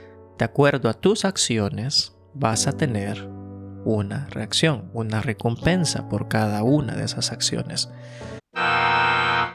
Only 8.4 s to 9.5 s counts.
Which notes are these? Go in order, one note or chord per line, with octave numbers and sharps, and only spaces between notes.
F2 B2 A#3 D#4 G5 E6